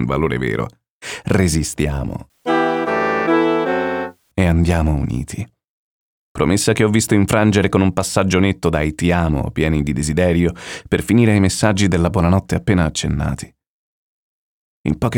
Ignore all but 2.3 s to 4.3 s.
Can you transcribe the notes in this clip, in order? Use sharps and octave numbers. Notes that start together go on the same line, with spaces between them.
E3 B3 E4 G4
F#2 E3 A3 D4 G4
E3 B3 E4 A4
F#2 F#3 C4 F#4 A4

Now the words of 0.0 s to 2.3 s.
valore vero. Resistiamo